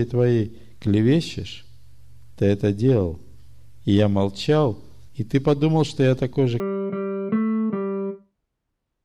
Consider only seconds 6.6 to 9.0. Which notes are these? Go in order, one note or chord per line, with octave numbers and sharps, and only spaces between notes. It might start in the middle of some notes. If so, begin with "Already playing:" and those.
Already playing: G3
G3
A3
G3